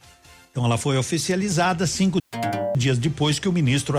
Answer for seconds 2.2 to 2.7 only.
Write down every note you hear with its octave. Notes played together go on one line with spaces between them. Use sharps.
A#2 A#3
G#2 G#3
G3